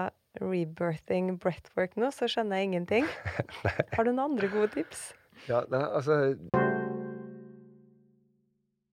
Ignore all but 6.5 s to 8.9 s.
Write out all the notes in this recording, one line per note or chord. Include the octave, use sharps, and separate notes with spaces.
C#3 G3 A3 F#4 C5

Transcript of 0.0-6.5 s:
rebirthing breathwork nå, så skjønner jeg ingenting. Har du noen andre gode tips? Ja, er- altså